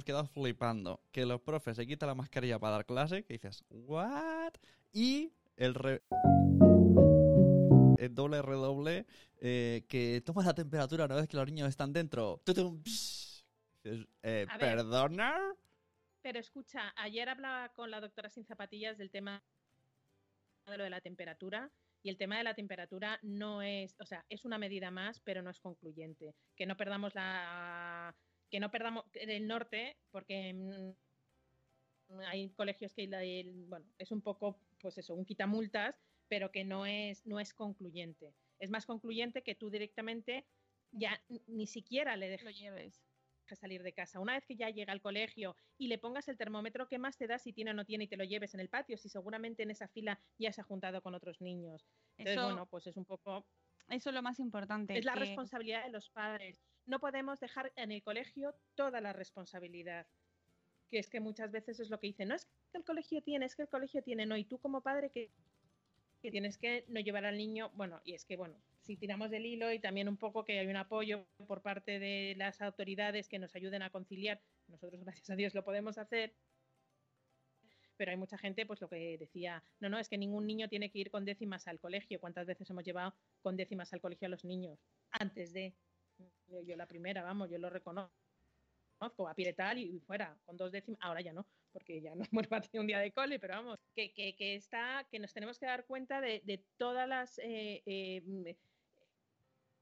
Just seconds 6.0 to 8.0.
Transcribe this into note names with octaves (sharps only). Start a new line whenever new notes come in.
F#5
F#1 F5
F#2 F3 A3 D#5
D#2 C#5
C#3 F#3
C2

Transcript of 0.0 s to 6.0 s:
quedado flipando. Que los profes se quitan la mascarilla para dar clase, que dices, ¿what? Y el, re-